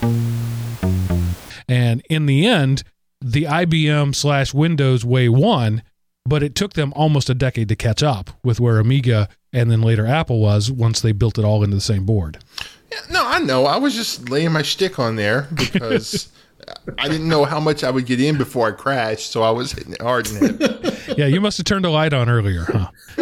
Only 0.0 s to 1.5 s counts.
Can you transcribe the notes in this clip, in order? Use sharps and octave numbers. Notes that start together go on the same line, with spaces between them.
A#2
F#2
F2